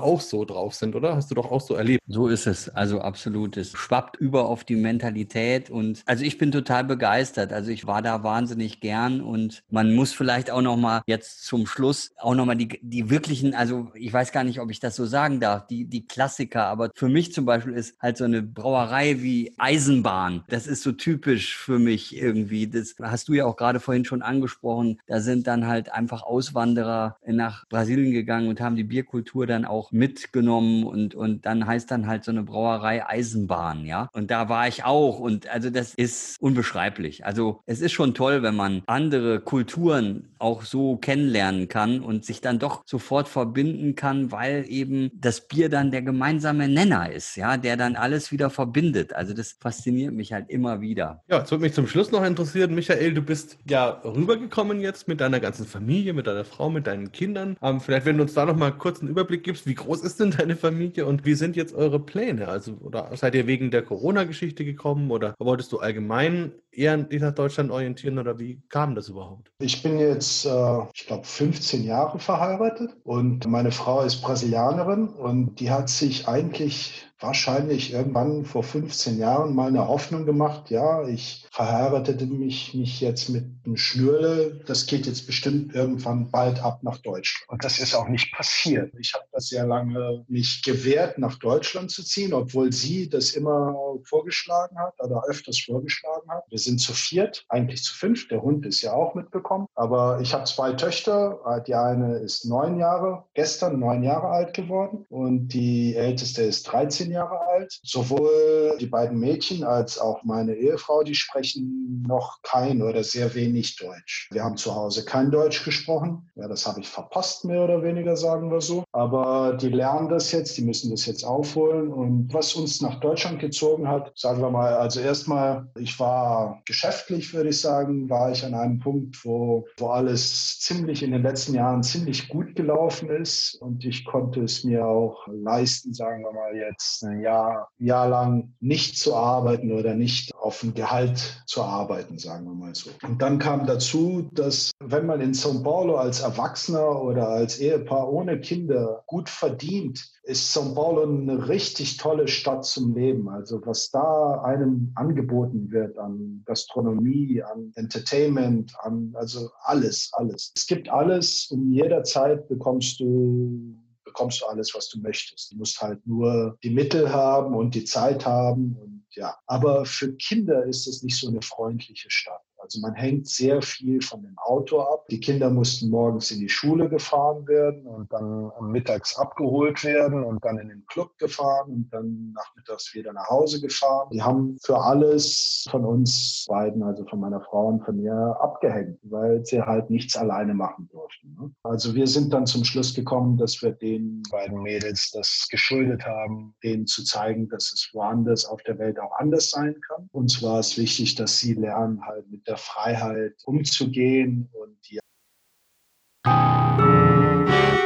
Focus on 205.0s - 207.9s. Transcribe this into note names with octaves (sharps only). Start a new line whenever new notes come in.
B2 D#3 G5 G#5 D#6
F2 D3 G#4 E6
C#2 F#4 G4 D5